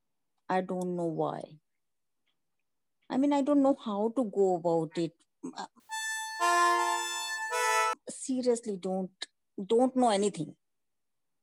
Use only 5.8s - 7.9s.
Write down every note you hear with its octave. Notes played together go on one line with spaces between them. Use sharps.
A5
F4 A#4
A5
A4 B4 E5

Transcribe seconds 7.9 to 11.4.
seriously, don't don't know anything.